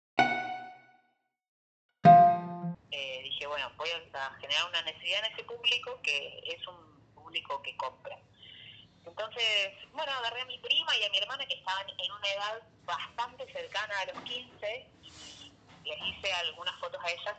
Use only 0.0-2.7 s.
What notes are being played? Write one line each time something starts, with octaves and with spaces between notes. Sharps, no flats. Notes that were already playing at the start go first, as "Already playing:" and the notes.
F#5
F3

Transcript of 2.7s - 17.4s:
Eh, dije, bueno, voy a generar una necesidad en ese público que es un público que compra. Entonces, bueno, agarré a mi prima y a mi hermana que estaban en una edad bastante cercana a los 15 y les hice algunas fotos a ellas.